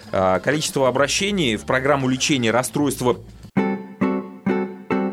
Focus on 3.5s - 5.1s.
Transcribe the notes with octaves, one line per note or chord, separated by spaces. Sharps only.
G3 C4 F#4 A4
G3 C4 F#4 A4
G3 C4 F#4 A4
G3 C4 F#4 A4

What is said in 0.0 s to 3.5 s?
э, количество обращений в программу лечения расстройства